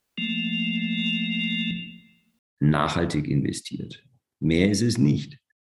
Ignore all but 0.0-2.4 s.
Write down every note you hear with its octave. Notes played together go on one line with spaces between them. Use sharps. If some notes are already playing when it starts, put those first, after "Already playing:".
F3 A3 A#3